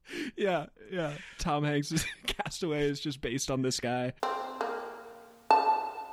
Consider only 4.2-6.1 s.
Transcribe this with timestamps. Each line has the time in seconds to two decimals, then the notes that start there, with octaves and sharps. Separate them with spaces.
4.23 C4
4.61 A#3
5.50 A5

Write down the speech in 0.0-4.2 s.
Yeah, yeah. Tom Hanks' Castaway is just based on this guy.